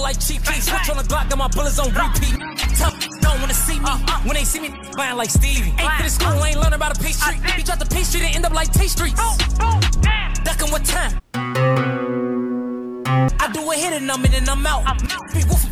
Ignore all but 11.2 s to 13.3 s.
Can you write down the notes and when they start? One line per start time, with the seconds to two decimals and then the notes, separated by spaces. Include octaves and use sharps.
11.34 B2
11.55 C3
11.76 B2
13.05 C3